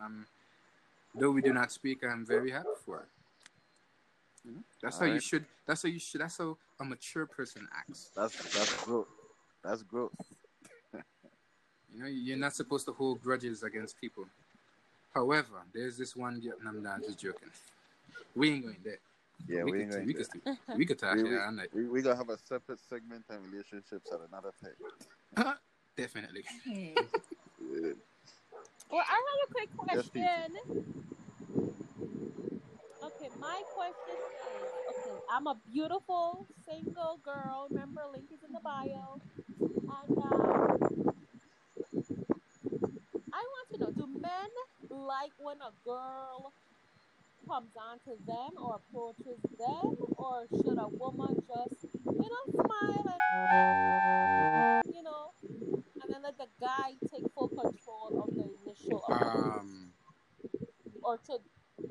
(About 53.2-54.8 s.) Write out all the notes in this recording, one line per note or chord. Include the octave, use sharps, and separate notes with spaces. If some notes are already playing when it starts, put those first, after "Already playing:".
Already playing: F#5 G#5
F#3
F#3 G5 A5
F#2
F#3
F#3
F#2
D#3
A#3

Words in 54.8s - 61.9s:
and, you know, and then let the guy take full control of the initial? Um, or to